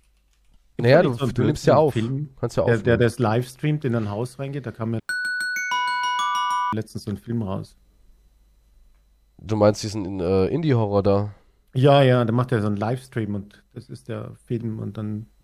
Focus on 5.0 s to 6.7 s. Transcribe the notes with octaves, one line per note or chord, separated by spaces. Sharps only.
F#6
F#6
F#6
C#7
B5
F#6
B5
D6
B5
B5